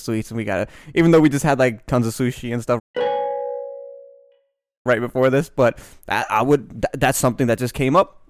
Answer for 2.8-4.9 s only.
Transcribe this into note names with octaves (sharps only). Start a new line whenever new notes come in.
B4 C#5 G#5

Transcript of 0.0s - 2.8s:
sweets, and we gotta." Even though we just had like tons of sushi and stuff